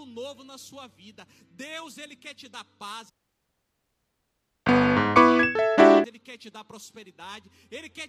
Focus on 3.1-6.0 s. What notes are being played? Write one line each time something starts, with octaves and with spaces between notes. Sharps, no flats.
G1 B3
G#2
B3 E4 B4 C#6 D6 C#7
G#6 E7
A4 E5
G#3 D4 E4 F#4 G4 E5